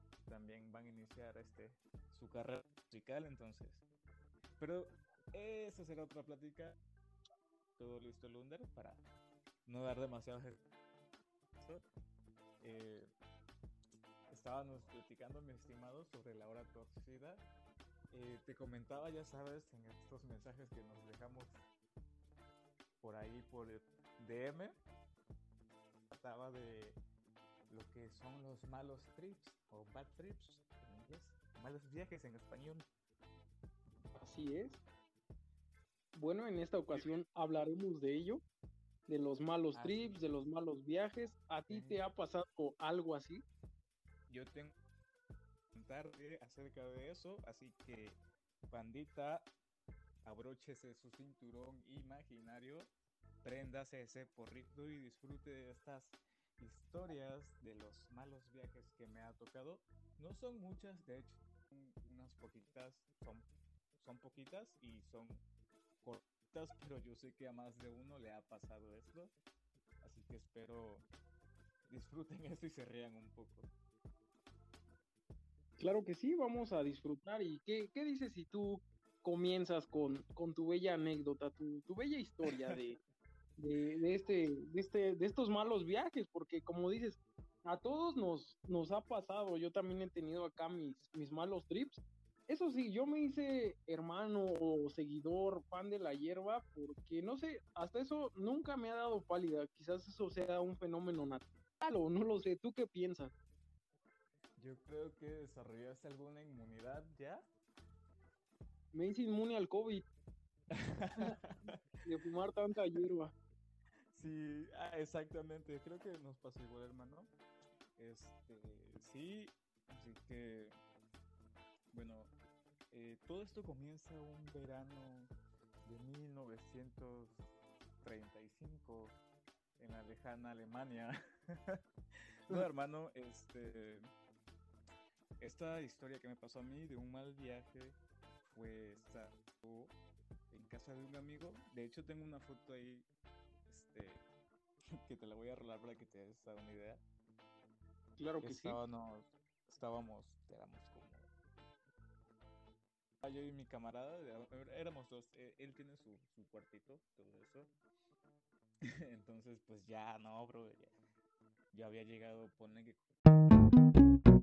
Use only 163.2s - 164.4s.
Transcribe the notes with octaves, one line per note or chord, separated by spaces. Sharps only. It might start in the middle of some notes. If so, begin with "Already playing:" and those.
D#3
G1 D2 G#2 A3
D#3 B3
C2 E3 C#4
A#1 B2 F#3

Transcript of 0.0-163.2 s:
también van a iniciar este su carrera musical, entonces. Pero esa será otra plática. Todo listo el Under para no dar demasiado. Eh, estábamos platicando, mi estimado, sobre la hora torcida. Eh, te comentaba, ya sabes, en estos mensajes que nos dejamos por ahí por DM, trataba de lo que son los malos trips o bad trips en inglés, malos viajes en español. Así es. Bueno, en esta ocasión hablaremos de ello, de los malos Así trips, de los malos viajes. ¿A ti Sí. te ha pasado algo así? Yo tengo que contarte acerca de eso, así que bandita, abróchese su cinturón imaginario, préndase ese porrito y disfrute de estas historias de los malos viajes que me ha tocado. No son muchas, de hecho, unas poquitas, son, son poquitas y son cortas, pero yo sé que a más de uno le ha pasado esto, así que espero disfruten esto y se rían un poco. Claro que sí, vamos a disfrutar. ¿Y qué, qué dices si tú comienzas con, con tu bella anécdota, tu, tu bella historia de, de, este, de, este, de estos malos viajes? Porque como dices, a todos nos, nos ha pasado. Yo también he tenido acá mis, mis malos trips. Eso sí, yo me hice hermano o seguidor, fan de la hierba, porque no sé, hasta eso nunca me ha dado pálida. Quizás eso sea un fenómeno natural o no lo sé. ¿Tú qué piensas? Yo creo que desarrollaste alguna inmunidad ya. Me hice inmune al COVID de fumar tanta hierba. sí, ah, exactamente. Creo que nos pasó igual, hermano. Este, sí, así que, bueno, eh, todo esto comienza un verano de 1935 en la lejana Alemania. no, hermano, este, esta historia que me pasó a mí de un mal viaje estar en casa de un amigo. De hecho, tengo una foto ahí, este, que te la voy a rolar para que te des una idea. Claro que sí. Estábamos, estábamos, éramos como yo y mi camarada, éramos dos, e, él tiene su, su cuartito, todo eso. Entonces, pues ya, no, bro, ya, yo había llegado, pone que